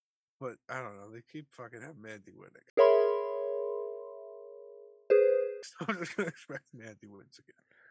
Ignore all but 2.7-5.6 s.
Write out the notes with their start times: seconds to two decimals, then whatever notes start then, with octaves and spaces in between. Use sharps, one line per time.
2.77 G#4 A#4 C#5 E5 B5 C6
5.10 G#4 B4 C5